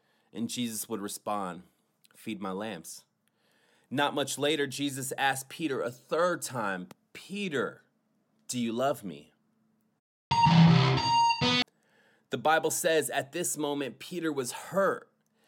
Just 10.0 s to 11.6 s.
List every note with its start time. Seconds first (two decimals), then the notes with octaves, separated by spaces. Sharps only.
10.32 A#5
10.46 E3 G3
10.67 C2
10.98 A#5
11.42 B3